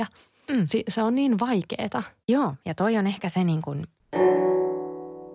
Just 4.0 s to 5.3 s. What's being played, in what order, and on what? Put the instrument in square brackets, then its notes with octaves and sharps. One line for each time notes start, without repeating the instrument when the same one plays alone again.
[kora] D3 E3 F#3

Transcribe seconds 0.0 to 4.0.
Ja mm. se on niin vaikeeta. Joo, ja toi on ehkä se niin kuin,